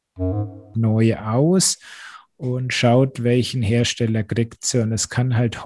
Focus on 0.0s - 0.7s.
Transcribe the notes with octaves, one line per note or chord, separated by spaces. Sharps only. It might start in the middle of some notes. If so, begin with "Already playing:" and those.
F#2
G#2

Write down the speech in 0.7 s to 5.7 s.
neu aus und schaut, welchen Hersteller kriegt sie. Und es kann halt